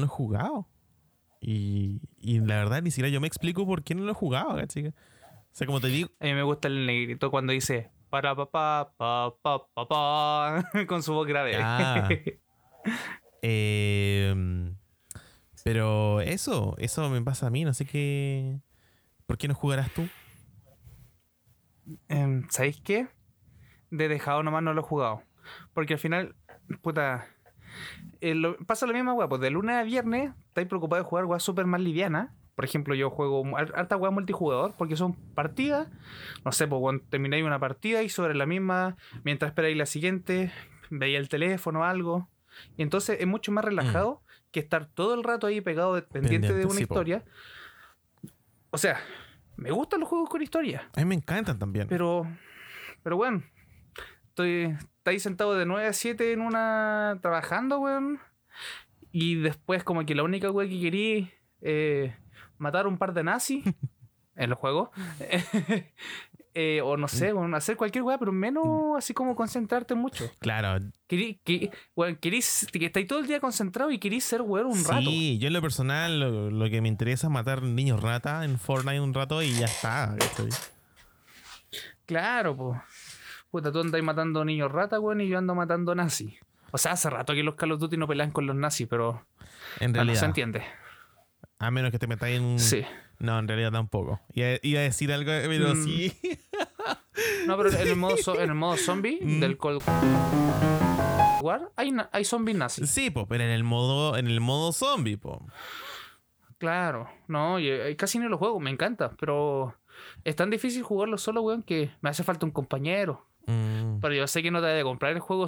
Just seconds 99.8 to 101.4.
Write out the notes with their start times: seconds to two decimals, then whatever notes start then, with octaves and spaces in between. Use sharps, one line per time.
99.88 E2
100.02 C3
100.14 E2
100.32 D3
100.48 G#1
100.62 D#3
100.81 F2
100.98 F#1
101.19 G#5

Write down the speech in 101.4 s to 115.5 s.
War hay, hay zombies nazis. Sí, po, pero en el modo, en el modo zombie, po. Claro, no, eh, casi ni lo juego, me encanta, pero es tan difícil jugarlo solo, weón, que me hace falta un compañero. Pero yo sé que no te debe comprar el juego